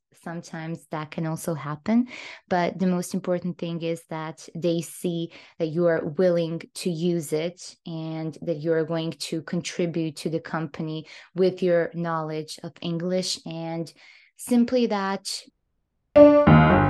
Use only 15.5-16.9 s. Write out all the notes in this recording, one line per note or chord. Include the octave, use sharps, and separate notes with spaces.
D4
D#2
G1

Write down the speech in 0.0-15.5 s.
Sometimes that can also happen. But the most important thing is that they see that you are willing to use it and that you are going to contribute to the company with your knowledge of English and simply that